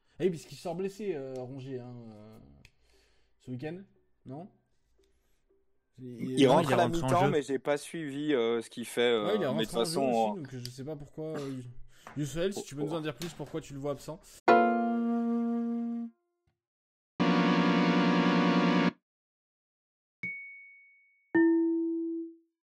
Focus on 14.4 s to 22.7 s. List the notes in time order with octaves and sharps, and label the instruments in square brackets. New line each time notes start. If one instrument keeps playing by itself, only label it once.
[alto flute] A#3 [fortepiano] F4 [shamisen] A4 B4 C#5
[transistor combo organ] F3 F#3 A#3 B3 C#4 D4
[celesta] C#7
E4